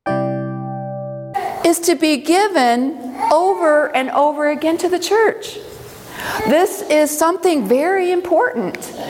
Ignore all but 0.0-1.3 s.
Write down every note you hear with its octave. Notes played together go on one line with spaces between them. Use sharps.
C3 G3 E4 D5 G5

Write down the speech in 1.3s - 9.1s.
is to be given over and over again to the church. This is something very important.